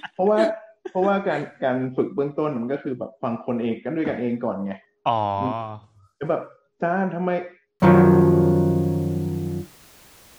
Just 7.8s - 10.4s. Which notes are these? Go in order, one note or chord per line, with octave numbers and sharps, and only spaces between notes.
F#2 D#3 F3 F#3